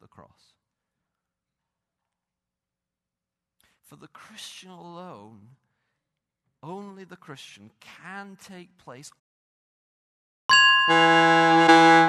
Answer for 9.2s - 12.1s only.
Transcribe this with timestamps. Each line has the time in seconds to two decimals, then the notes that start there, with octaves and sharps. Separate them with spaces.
10.49 C6 G#6 F7
10.89 E3
11.68 E3